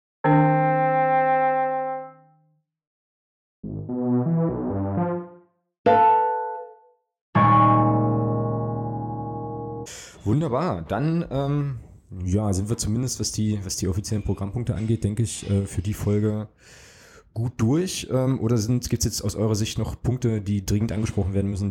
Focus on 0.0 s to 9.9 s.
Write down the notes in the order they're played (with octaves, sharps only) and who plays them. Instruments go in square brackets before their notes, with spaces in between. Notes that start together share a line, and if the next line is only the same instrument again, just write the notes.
[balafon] D#3 D4 [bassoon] C4
[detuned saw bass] G#1
B2
E3
B1
G2
F3
[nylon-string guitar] A4 B4 F5
[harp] D#1 C#2 A#2 G#3 D5 C#6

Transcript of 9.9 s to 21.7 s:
Wunderbar. Dann ähm, ja, sind wir zumindest, was die, was die offiziellen Programmpunkte angeht, denke ich, äh, für die Folge gut durch. Ähm, oder gibt es jetzt aus eurer Sicht noch Punkte, die dringend angesprochen werden müssen,